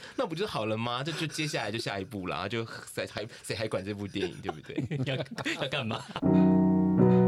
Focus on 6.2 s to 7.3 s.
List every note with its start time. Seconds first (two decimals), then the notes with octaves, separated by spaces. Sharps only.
6.22 F#2 D#3 F#3
6.98 B2 F#3 B3